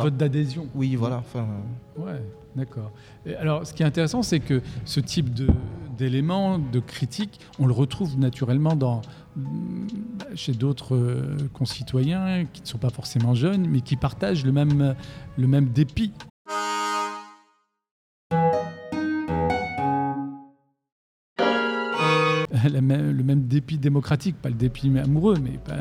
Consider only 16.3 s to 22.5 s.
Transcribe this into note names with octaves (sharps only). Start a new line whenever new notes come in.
G#3 D#4
E3
D#5
D#4
E2
F#5
C#3
A#3 G4 G#4 C5 D5 B5 F6
D#3 B4 A#5 C#6 D#6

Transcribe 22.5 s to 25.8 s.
le même dépit démocratique, pas le dépit amoureux, mais